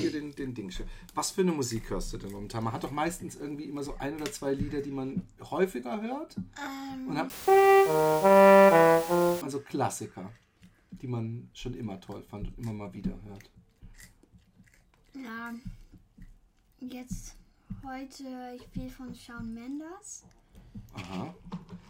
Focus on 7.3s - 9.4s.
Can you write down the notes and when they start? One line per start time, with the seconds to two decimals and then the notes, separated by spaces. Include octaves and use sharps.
7.48 G4
7.88 D#3
8.23 G3
8.72 E3
9.09 F3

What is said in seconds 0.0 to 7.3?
dir den, den Ding stellen. Was für eine Musik hörst du denn momentan? Man hat doch meistens irgendwie immer so ein oder zwei Lieder, die man häufiger hört. Ähm, Und dann hat